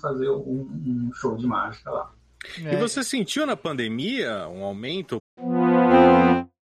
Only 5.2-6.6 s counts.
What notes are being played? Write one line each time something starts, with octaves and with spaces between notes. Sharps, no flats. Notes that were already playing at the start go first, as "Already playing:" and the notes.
F3 B3
F2 C4